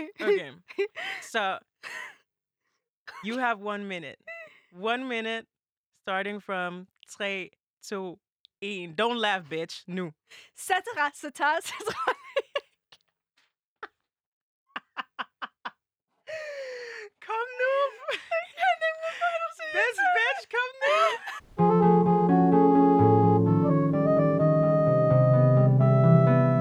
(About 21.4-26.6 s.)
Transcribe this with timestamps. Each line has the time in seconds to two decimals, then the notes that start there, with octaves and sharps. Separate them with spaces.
21.58 F3 G#4
21.69 A4
21.80 A3 G#4
22.05 F3 G#4
22.29 C#4 F#4
22.52 A3 G#4
22.75 C#4
22.99 A2
23.22 F3
23.46 D#3 A4
23.64 D5
23.69 D#3 C#5
23.93 G3 D5
24.05 D#5
24.16 D#3 D5
24.39 D#3 D#5
24.62 G3
24.86 C3
25.10 C3
25.33 B3
25.56 G3
25.80 G3 E5
26.03 E3
26.26 B3